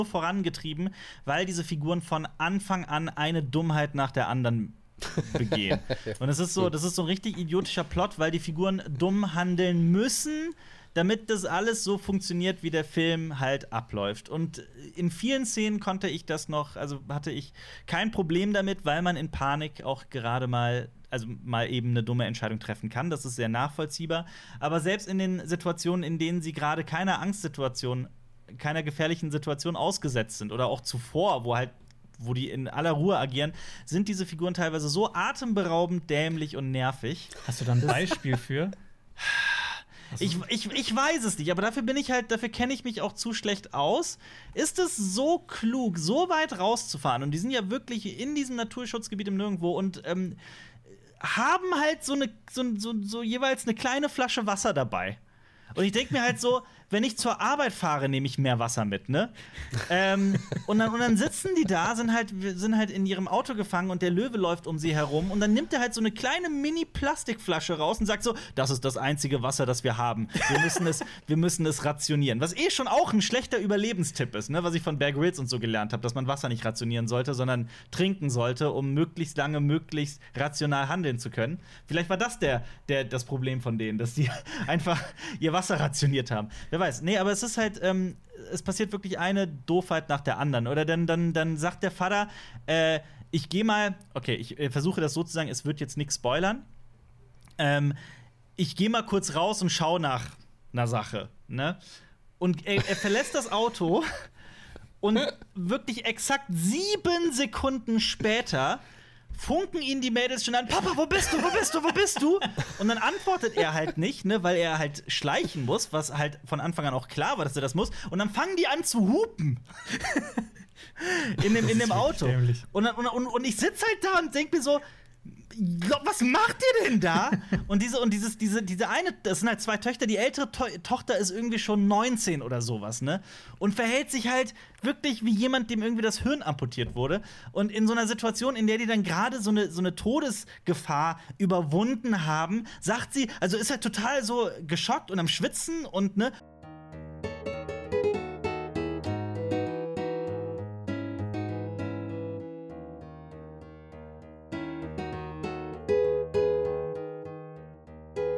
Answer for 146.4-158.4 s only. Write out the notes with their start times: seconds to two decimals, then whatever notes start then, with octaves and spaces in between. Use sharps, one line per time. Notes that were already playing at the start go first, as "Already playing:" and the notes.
Already playing: D#2
146.63 D#3
146.92 D#2
147.23 D#2 A4 C#5
147.46 A4 C#5
147.53 D#3
147.69 A4 C#5
147.84 D#3
147.92 G#4 B4
148.04 G#4
148.14 D#2 F#4 A4
148.44 D#3 F#4 A4
148.75 D#2 E4 G#4
149.05 G#2 D#4 F#4
149.35 E3
149.51 D#4 F#4
149.66 E3
149.97 E3 D#4 F#4
150.27 G#2
150.58 G#2
150.87 G#2 C#4 E4
151.19 G#2
151.34 D#4 F#4
151.49 E3
151.79 G#2 C#4 E4
152.09 E3
152.40 E3
152.70 D#2
153.01 D#3
153.31 D#2
153.61 D#3
153.92 D#2
154.22 D#2
154.52 D#3 C#4 E4
154.82 D#2
154.98 D#4 F#4
155.12 D#3
155.43 D#2 F#4 A4
155.73 D#2
155.89 G#4 B4
156.04 D#3
156.34 D#2 G#4 B4
156.65 D#3
156.95 D#3
157.25 D#3
157.56 D#2
157.87 D#2
158.16 D#3 G#4 B4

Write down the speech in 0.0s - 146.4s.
vorangetrieben, weil diese Figuren von Anfang an eine Dummheit nach der anderen begehen. Und es ist so, das ist so ein richtig idiotischer Plot, weil die Figuren dumm handeln müssen, damit das alles so funktioniert, wie der Film halt abläuft. Und in vielen Szenen konnte ich das noch, also hatte ich kein Problem damit, weil man in Panik auch gerade mal also mal eben eine dumme Entscheidung treffen kann. Das ist sehr nachvollziehbar. Aber selbst in den Situationen, in denen sie gerade keiner Angstsituation, keiner gefährlichen Situation ausgesetzt sind oder auch zuvor, wo halt wo die in aller Ruhe agieren, sind diese Figuren teilweise so atemberaubend, dämlich und nervig. Hast du da ein Beispiel für? Ich, ich, ich weiß es nicht, aber dafür bin ich halt, dafür kenne ich mich auch zu schlecht aus. Ist es so klug, so weit rauszufahren? Und die sind ja wirklich in diesem Naturschutzgebiet im Nirgendwo und ähm, haben halt so eine, so, so, so jeweils eine kleine Flasche Wasser dabei. Und ich denke mir halt so, wenn ich zur Arbeit fahre, nehme ich mehr Wasser mit, ne? ähm, und, dann, und dann sitzen die da, sind halt, sind halt in ihrem Auto gefangen und der Löwe läuft um sie herum und dann nimmt er halt so eine kleine Mini-Plastikflasche raus und sagt so, das ist das einzige Wasser, das wir haben. Wir müssen es, wir müssen es rationieren. Was eh schon auch ein schlechter Überlebenstipp ist, ne? Was ich von Bear Grylls und so gelernt habe, dass man Wasser nicht rationieren sollte, sondern trinken sollte, um möglichst lange, möglichst rational handeln zu können. Vielleicht war das der, der, das Problem von denen, dass die einfach ihr Wasser rationiert haben. Wer weiß. Nee, aber es ist halt, ähm, es passiert wirklich eine Doofheit nach der anderen. Oder dann, dann, dann sagt der Vater, äh, ich gehe mal, okay, ich äh, versuche das so zu sagen, es wird jetzt nichts spoilern. Ähm, ich gehe mal kurz raus und schaue nach einer Sache. Ne? Und er, er verlässt das Auto und wirklich exakt sieben Sekunden später funken ihn die Mädels schon an, Papa, wo bist du, wo bist du, wo bist du? Und dann antwortet er halt nicht, ne, weil er halt schleichen muss, was halt von Anfang an auch klar war, dass er das muss. Und dann fangen die an zu hupen. in dem, in dem Auto. Und, und, und, und ich sitze halt da und denke mir so, was macht ihr denn da? und diese und dieses diese diese eine, das sind halt zwei Töchter. Die ältere to Tochter ist irgendwie schon 19 oder sowas, ne? Und verhält sich halt wirklich wie jemand, dem irgendwie das Hirn amputiert wurde. Und in so einer Situation, in der die dann gerade so eine so eine Todesgefahr überwunden haben, sagt sie, also ist halt total so geschockt und am Schwitzen und ne?